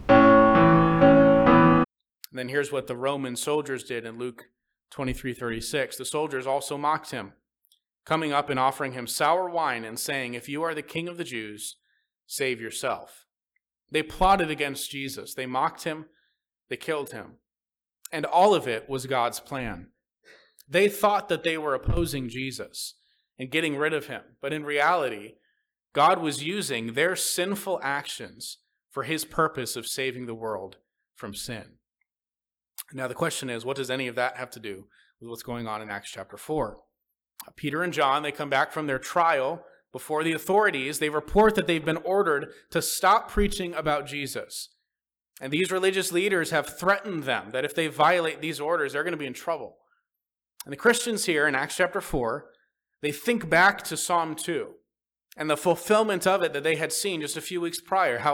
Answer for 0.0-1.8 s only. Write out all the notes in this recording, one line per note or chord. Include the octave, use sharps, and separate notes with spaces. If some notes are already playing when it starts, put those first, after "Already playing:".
A2 C#4
E3
A2 C#4
E3 B3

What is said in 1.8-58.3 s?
And then here's what the Roman soldiers did in Luke 23:36. The soldiers also mocked him, coming up and offering him sour wine and saying, "If you are the king of the Jews, save yourself." They plotted against Jesus. They mocked him, they killed him. And all of it was God's plan. They thought that they were opposing Jesus and getting rid of him, but in reality, God was using their sinful actions for his purpose of saving the world from sin. Now, the question is, what does any of that have to do with what's going on in Acts chapter 4? Uh, Peter and John, they come back from their trial before the authorities. They report that they've been ordered to stop preaching about Jesus. And these religious leaders have threatened them that if they violate these orders, they're going to be in trouble. And the Christians here in Acts chapter 4, they think back to Psalm 2 and the fulfillment of it that they had seen just a few weeks prior, how